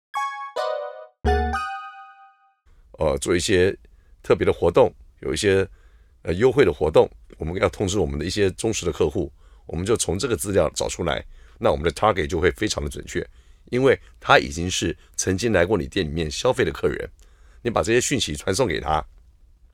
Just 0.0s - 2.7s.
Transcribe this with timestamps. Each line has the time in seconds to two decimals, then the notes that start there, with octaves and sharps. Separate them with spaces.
0.14 G#5 C#6 G#6
0.56 B4 C5 D5 D#5 F#5
1.25 D2 A#3 G#4 F#5 A6
1.53 G5 D#6 F#6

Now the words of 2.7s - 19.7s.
呃做一些特别的活动，有一些呃优惠的活动，我们要通知我们的一些忠实的客户，我们就从这个资料找出来，那我们的 target 就会非常的准确，因为他已经是曾经来过你店里面消费的客人，你把这些讯息传送给他，